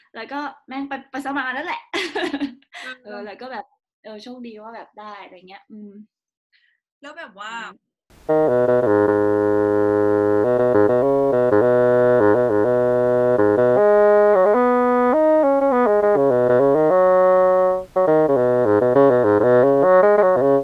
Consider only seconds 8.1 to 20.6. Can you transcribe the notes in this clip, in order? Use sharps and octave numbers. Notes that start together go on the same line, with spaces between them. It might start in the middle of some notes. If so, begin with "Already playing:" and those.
D#3
B2
B2
B2
G#2
G#2
B2
B2
G#2
B2
C#3
B2
G#2
B2
G#2
B2
G#2
B2
G#2
B2
G#3
F#3
G#3
B3
D#4
C#4
C#4
B3
G#3
G#3
C#3
B2
B2
C#3
D#3
F#3
F#3
D#3
C#3
B2
G#2
B2
C#3
B2
G#2
G#2
B2
C#3
F#3
G#3
G#3
F#3
B2
C#3